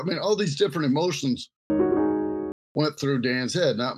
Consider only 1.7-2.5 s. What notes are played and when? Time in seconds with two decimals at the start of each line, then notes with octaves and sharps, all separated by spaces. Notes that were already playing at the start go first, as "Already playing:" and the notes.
Already playing: D#3 G#3 D#4 A#4 C#5
1.79 F#4
1.91 F#4
1.96 D#4 G#4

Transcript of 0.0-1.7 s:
I mean, all these different emotions